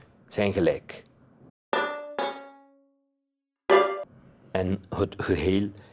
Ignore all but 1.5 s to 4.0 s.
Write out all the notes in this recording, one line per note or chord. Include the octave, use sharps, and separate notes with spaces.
D4
C#4
G4 D5 F5